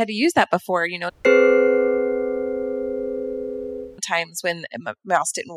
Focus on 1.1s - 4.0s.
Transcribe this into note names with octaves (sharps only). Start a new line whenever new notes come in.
C4 G#4 B4 C5 C7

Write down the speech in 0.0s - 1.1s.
had to use that before, you know,